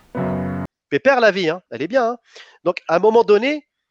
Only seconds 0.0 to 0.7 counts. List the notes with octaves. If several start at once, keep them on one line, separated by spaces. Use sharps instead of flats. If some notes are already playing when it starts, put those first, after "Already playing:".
F#2 C#3 F#3 B3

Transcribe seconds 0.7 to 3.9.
Pépère la vie, hein, elle est bien. Hein. Donc, à un moment donné,